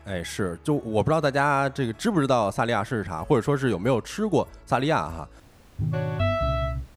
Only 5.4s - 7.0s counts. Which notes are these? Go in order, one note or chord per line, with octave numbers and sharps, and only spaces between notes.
G#2 B2 D#3
D4 F#4 C#5
F#1 G2 B3 E5
C2 A#2 C#3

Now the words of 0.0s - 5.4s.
哎，是，就我不知道大家这个知不知道萨利亚是啥，或者说是有没有吃过萨利亚哈。